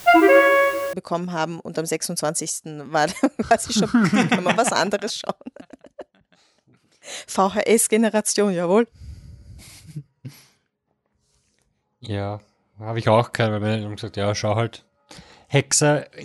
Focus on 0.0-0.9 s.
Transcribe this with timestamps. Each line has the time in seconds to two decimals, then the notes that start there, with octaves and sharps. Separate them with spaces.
0.08 F5
0.15 E4
0.22 G4
0.29 C#5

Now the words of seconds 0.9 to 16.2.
bekommen haben und am 26. war, war sie schon, kann man was anderes schauen. VHS-Generation, jawohl. Ja, habe ich auch gehört, weil meine Eltern haben gesagt, ja, schau halt. Hexer,